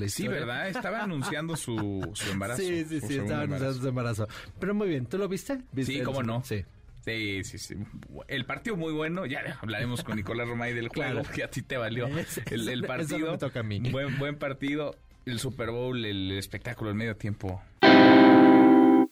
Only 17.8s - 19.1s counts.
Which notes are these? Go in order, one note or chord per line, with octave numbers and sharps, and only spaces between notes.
C4 D#4 E4 G4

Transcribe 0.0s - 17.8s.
la Sí, historia. ¿verdad? Estaba anunciando su, su embarazo. Sí, sí, sí, estaba anunciando su embarazo. Pero muy bien, ¿tú lo viste? ¿Viste Sí, cómo no. Sí. Sí, sí, sí. El partido muy bueno. Ya hablaremos con Nicolás Romay del juego, Claro. que a ti te valió. El, el eso partido. no me toca a mí. Buen, buen partido. El Super Bowl, el espectáculo, el medio tiempo.